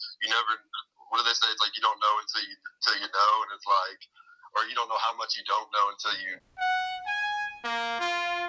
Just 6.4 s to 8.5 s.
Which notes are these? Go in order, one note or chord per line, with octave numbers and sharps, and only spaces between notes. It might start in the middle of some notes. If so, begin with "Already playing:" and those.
F#5
G#5
A#3
F4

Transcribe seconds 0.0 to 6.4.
you never. What do they say? It's like you don't know until you until you know, and it's like or you don't know how much you don't know until you